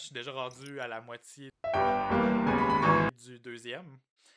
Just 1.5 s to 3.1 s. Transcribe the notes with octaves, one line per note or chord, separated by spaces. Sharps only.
E5
G1 G2 G3 B3 G5
G1 G2 E3 G3 A#3
D#2 C#3 G#3 B3 G#5
B5
B5
G#1 G#2 E3 C#6